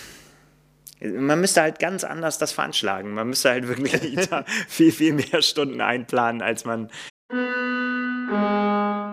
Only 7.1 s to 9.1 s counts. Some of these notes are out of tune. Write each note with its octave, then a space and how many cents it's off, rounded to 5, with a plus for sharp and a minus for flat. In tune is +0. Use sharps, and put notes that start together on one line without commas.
B3 +15
G#3 -15